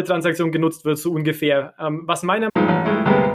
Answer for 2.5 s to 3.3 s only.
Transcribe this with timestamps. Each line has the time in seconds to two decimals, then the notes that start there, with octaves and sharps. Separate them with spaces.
2.55 G2 A#2 F3 G#3 D#4
2.68 A1
2.85 G2 G#3 A3 E4
3.05 D2 G2 C3 G#3 A#3 B3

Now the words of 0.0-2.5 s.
Transaktionen genutzt wird, so ungefähr. Ähm, was meiner